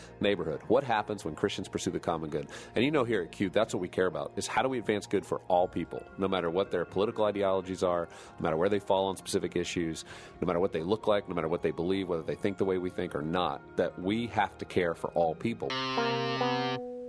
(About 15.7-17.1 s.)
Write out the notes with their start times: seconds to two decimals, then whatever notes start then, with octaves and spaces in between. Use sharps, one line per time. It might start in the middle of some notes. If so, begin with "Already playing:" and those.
Already playing: C3
15.97 A#3
16.41 B3